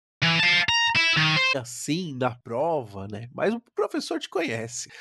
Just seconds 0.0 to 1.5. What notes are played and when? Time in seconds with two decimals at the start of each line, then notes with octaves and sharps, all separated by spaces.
0.23 E3
0.40 F5 A5
0.69 A#5
0.95 E4 E5
1.17 D#3
1.36 C5